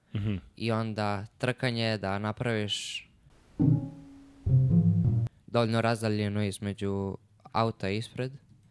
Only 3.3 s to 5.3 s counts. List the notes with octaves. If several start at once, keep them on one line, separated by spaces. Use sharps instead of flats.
B2 D#3 C4 D4
C#4
G2 C3
G#2 E3 F3
G2 A#2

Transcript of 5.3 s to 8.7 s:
dovoljno razdaljenu između auta ispred,